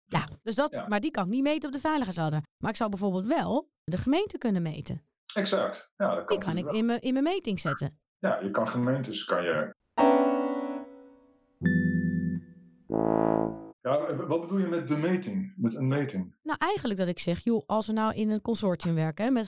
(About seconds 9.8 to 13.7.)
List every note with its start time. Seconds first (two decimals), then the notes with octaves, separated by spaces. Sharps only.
9.98 B3 C#4 D4 E5 G5 A#5
11.61 F#2 E3 F3 G3 B3 A6
12.91 A1